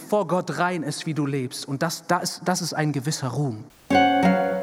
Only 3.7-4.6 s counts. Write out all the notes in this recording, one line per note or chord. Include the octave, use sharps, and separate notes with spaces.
C#4 C5 F#5
F#3 B4 F5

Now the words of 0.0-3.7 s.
vor Gott rein ist, wie du lebst. Und das, das, das ist ein gewisser Ruhm,